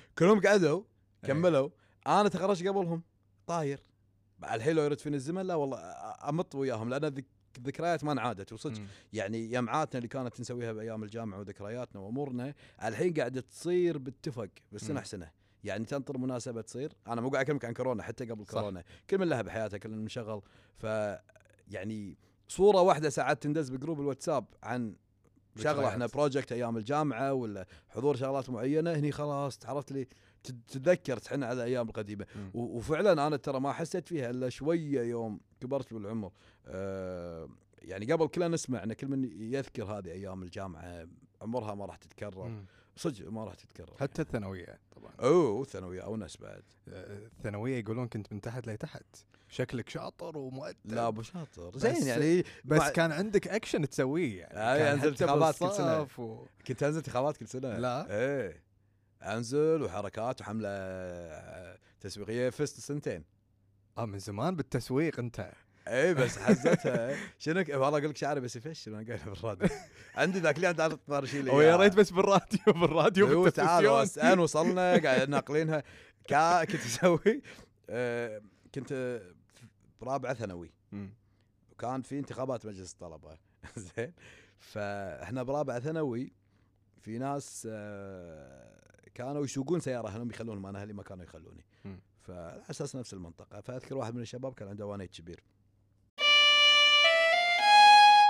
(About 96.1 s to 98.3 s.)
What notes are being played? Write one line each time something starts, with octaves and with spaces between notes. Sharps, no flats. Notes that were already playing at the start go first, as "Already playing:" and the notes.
D5
E5
F5
G#5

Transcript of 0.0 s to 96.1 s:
كلهم قعدوا إيه. كملوا أنا تخرجت قبلهم طاير بعد الحين لو يرد فيني الزمن لا والله أمط وياهم لأن الذك- الذكريات ما انعادت وصدق. يعني يمعاتنا اللي كانت نسويها بأيام الجامعة وذكرياتنا وأمورنا الحين قاعدة تصير باتفق بالسنة. سنة يعني تنطر مناسبة تصير أنا مو قاعد أكلمك عن كورونا حتى قبل صح. كورونا كل من لاهي بحياته كل من مشغل ف يعني صورة واحدة ساعات تندز ب group ال WhatsApp عن شغلة. إحنا project أيام الجامعة ولا حضور شغلات معينة هني خلاص تعرفت لي تت- تتذكر تحن على الأيام القديمة. وفعلا أنا ترى ما حسيت فيها إلا شوية يوم كبرت بالعمر. أه يعني قبل كلنا نسمع إن كل من يذكر هذه أيام الجامعة عمرها ما راح تتكرر. صدق ما راح تتكرر. حتى الثانوية طبعا. أوه ثانويه أو ناس بعد. آه، الثانوية يقولون كنت من تحت لتحت. شكلك شاطر ومؤدب. لا أبو شاطر. زين يعني بس مع- كان عندك اكشن تسويه يعني. آه، كان حتى انتخابات كل. بالصف و... كنت أنزل انتخابات كل سنة. لا. إيه. أنزل وحركات وحملة آه، تسويقية فزت سنتين. آه من زمان بالتسويق أنت. اي بس حزتها شنو ك- والله أقول لك شعري بس يفشل أنا قايلها بالراديو. عندي ذاك اليوم تعرف طارشيلي ويا ريت بس بالراديو بالراديو تعال بالتلفزيون. ان وصلنا قاعد ناقلينها. كنت أسوي آه، كنت برابعه ثانوي. وكان في انتخابات مجلس الطلبة. زين. فإحنا برابعه ثانوي في ناس آه، كانوا يسوقون سيارة اهلهم يخلونهم أنا أهلي ما كانوا يخلوني. فعلى أساس نفس المنطقة. فأذكر واحد من الشباب كان عنده وانيت كبير